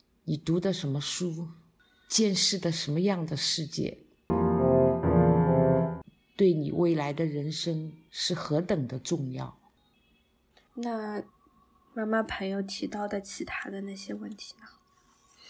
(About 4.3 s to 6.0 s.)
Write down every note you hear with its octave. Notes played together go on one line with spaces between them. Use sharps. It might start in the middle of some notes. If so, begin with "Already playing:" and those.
Already playing: F2 E3 G3 A#3 F4
C3
E2 A#2 C#3 F3
C3